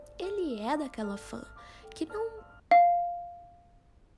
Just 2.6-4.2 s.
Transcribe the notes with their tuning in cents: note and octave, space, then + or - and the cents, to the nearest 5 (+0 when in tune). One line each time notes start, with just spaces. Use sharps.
F5 +0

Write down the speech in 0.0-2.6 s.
ele é daquela fã. Que não